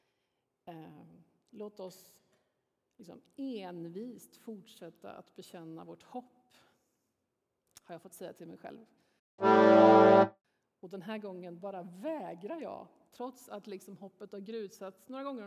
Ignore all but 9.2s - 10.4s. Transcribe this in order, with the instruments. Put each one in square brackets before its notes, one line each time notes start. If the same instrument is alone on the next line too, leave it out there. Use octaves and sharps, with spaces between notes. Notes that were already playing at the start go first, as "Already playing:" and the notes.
[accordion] A2 G3